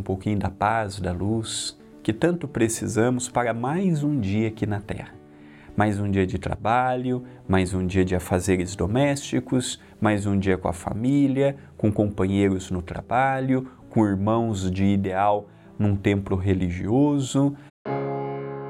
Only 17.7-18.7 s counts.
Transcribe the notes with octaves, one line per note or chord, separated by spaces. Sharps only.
C#2 C#3 F3 G#3